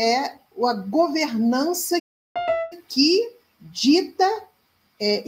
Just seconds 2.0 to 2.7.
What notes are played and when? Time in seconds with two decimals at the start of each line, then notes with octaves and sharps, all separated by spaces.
2.36 F5
2.48 E5